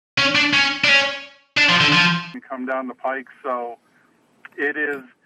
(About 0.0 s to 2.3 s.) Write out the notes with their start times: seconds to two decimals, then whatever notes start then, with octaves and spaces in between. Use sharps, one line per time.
0.18 C#4
0.35 D4
0.53 C#4
0.84 D4
0.88 C#4
1.57 D4
1.69 F3
1.81 D3
1.93 F3